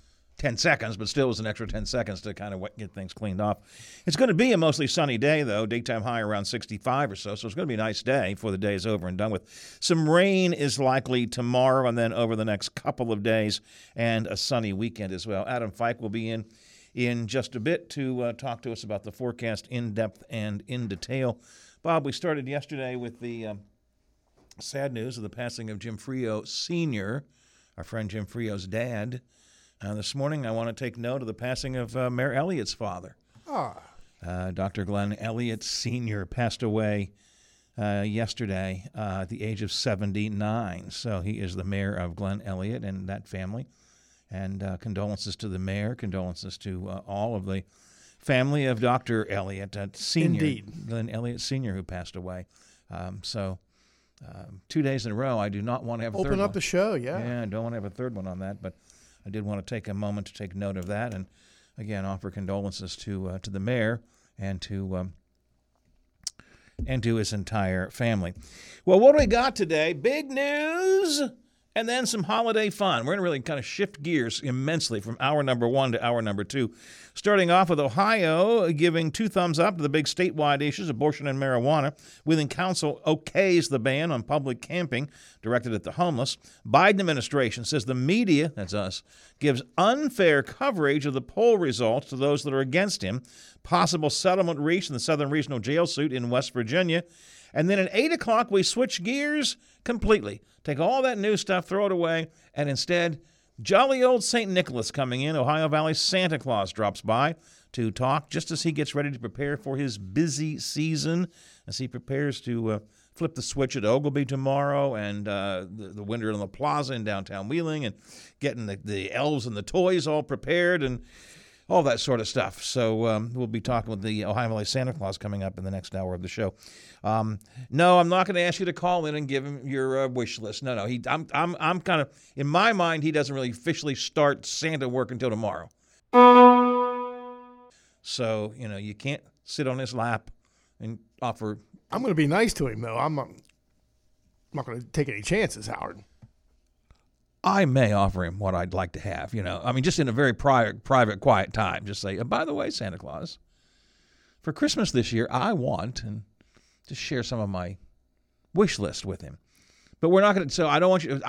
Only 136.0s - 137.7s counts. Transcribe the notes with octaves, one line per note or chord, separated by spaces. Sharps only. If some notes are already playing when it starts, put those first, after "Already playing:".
B3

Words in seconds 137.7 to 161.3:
So you know, you can't sit on his lap and offer. I'm going to be nice to him though. I'm I'm not going to take any chances, Howard. I may offer him what I'd like to have. You know, I mean, just in a very private, private, quiet time. Just say, by the way, Santa Claus, for Christmas this year, I want and just share some of my wish list with him. But we're not going to. So I don't want you.